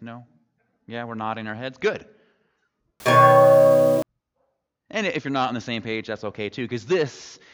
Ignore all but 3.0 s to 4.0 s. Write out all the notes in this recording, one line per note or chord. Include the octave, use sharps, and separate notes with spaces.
B2 D#3 D#4 C#5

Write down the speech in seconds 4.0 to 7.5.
And if you're not on the same page, that's okay too, because this